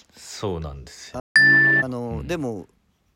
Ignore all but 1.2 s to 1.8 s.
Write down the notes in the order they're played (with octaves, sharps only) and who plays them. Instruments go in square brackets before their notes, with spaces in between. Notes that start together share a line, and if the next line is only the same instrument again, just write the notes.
[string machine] C#3 G3 C#4 E4 [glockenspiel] A6